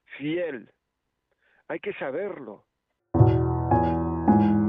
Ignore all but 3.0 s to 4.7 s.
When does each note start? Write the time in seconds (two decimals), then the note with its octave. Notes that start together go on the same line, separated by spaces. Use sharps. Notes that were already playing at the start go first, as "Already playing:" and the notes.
3.14 E2
3.19 B2
3.71 E2 E3 G#5
4.28 G#2 E3 G#5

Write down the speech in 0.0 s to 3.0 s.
fiel. Hay que saberlo.